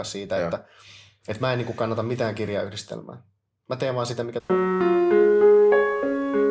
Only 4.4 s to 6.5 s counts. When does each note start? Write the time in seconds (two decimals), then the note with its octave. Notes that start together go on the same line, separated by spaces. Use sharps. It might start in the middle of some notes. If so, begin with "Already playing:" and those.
4.50 F#3
4.81 F4
5.11 G#3
5.41 G#4
5.72 C#5
6.03 C#4
6.33 G#3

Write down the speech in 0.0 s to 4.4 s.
siitä, Joo. että, että mä en niin kannata mitään kirjayhdistelmää. Mä teen vaan sitä, mikä